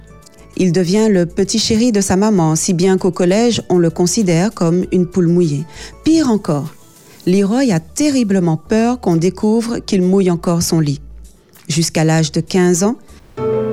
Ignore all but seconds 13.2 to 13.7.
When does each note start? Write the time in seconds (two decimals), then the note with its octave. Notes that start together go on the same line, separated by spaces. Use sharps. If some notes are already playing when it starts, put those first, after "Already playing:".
13.37 B2 A3 A4
13.53 C5